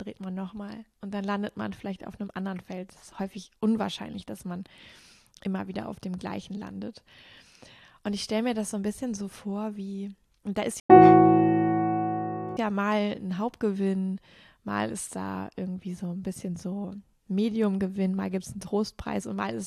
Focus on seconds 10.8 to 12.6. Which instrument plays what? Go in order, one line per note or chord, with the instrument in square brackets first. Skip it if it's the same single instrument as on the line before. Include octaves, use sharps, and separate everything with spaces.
[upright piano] A2 E3 F#4